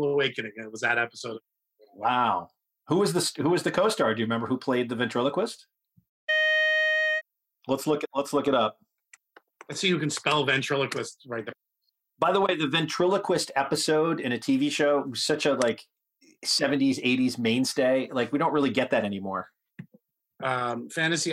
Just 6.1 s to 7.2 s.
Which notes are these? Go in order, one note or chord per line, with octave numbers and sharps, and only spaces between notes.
D#5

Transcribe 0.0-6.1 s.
awakening. It was that episode. Wow. Who was the who was the co-star? Do you remember who played the ventriloquist?